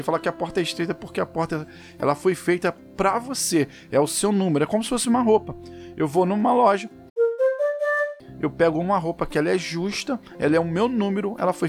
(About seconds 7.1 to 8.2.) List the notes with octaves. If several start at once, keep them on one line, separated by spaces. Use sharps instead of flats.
A#4
C5
D5
D5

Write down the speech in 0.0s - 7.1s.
Ele fala que a porta é estreita porque a porta ela foi feita para você, é o seu número, é como se fosse uma roupa. Eu vou numa loja,